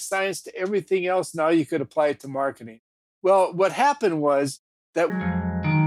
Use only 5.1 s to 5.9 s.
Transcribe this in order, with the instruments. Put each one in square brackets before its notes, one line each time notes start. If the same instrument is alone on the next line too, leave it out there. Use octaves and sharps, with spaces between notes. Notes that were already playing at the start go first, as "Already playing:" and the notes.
Already playing: [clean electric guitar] F#3 G#3
F2
D#3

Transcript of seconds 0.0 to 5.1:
science to everything else. Now you could apply it to marketing. Well, what happened was that